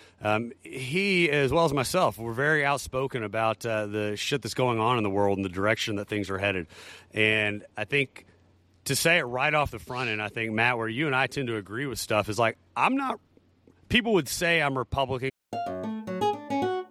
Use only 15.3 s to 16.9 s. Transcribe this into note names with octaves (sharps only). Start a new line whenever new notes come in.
F5
F#2
A3
F#3
G#4
D4
C#4
F#4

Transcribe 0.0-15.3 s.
um, he, as well as myself, we're very outspoken about uh, the shit that's going on in the world and the direction that things are headed. And I think to say it right off the front end, I think Mat, where you and I tend to agree with stuff is like I'm not. People would say I'm Republican